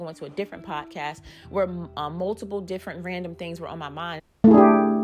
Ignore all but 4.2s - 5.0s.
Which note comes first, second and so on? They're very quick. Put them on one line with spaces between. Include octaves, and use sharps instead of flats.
A3 E4 G#4 D4 G4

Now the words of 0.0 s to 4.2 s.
going to a different podcast where uh, multiple different random things were on my mind.